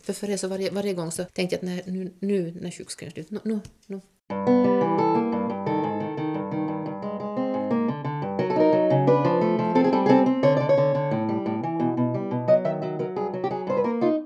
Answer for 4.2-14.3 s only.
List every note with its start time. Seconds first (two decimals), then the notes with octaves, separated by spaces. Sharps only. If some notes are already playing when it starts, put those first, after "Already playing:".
4.30 G2
4.47 B3
4.64 G3
4.81 E3
4.98 G2 A4
5.15 A#3
5.32 G2
5.50 G2
5.66 D#3 A4
5.84 G#2
6.00 D#3
6.17 D#3
6.34 G2
6.51 D#3
6.68 G2
6.86 G2
7.02 G#3
7.20 G#3
7.37 C4
7.54 G#2
7.71 A#3
7.88 D3
8.05 D3
8.22 G2
8.39 F#3 A#4
8.50 A4
8.56 D#4 A#4
8.73 F#3
8.90 C#3
9.07 D4 B4
9.25 F3
9.41 A3
9.59 F3
9.75 C4 A4
9.84 G#4
9.92 G3 A4
10.06 G#4
10.09 C4 A4
10.26 C4
10.43 D3 C#5
10.57 D3 D5
10.69 C#5
10.78 D3
10.95 D3
11.11 A2
11.29 G3
11.46 A2
11.63 E3
11.80 B2
11.97 B2
12.14 G3
12.31 B2
12.48 F#3 D#5
12.65 D#3 E5
12.82 F#3 E5
12.99 F#3 A#4
13.16 G2 G#4
13.34 F#3
13.44 G4
13.51 F#3 G#4
13.67 G2 C5
13.77 B4
13.84 A#3 A#4
14.01 D#4 F4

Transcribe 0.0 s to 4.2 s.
För, förr så varje, varje gång så tänkte jag att när, nu, nu när sjukskrivningen är slut, nu, nu,